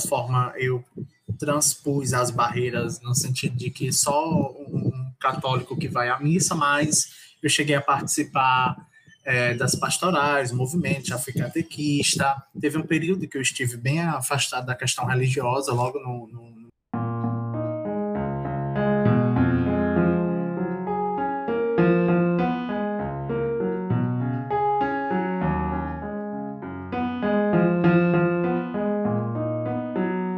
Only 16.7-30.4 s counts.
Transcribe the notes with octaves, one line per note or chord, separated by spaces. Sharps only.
A#2
A#2
D#4
G#3
C#2
C#2
G#3
B2
F2
G#3
F3
C#3
F#3
G#4
C#4
A#3
F3
F3
B3
G#3
C#2
A#3
F#3
B2
C#3
G#4
C#4
F#3
D#2
C#4
G#3
C#3
F#2
B3
G#3
F3
F3
F3
B3
G#3
A#2
D#4
B3
F#3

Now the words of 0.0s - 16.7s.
forma eu transpus as barreiras no sentido de que só um católico que vai à missa, mas eu cheguei a participar é, das pastorais, movimentos, já fui catequista. Teve um período que eu estive bem afastado da questão religiosa, logo no, no, no